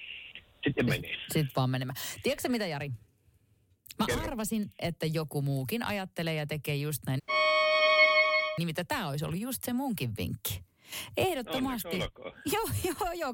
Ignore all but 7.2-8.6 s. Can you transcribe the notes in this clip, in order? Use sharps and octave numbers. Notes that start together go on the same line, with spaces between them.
D#5 C#6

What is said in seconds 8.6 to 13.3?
Nimittäin tämä olisi ollut just se munkin vinkki. Ehdottomasti. Joo, joo, joo.